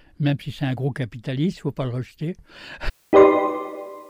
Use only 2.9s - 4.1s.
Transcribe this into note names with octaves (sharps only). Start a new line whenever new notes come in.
D#4 G4 B4 D5 C6